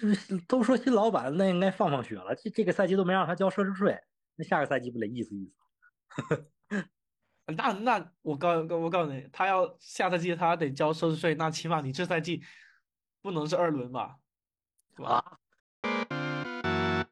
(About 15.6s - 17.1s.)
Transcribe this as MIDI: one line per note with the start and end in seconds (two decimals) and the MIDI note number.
15.84 16.03 56
15.84 16.03 58
15.84 16.03 71
15.84 16.03 72
15.84 16.03 74
16.11 16.43 50
16.11 16.43 60
16.11 16.43 65
16.45 16.61 59
16.45 16.61 65
16.64 17.02 42
16.64 17.02 52
16.64 17.02 58
16.64 17.02 66
16.64 17.02 81
16.64 17.02 88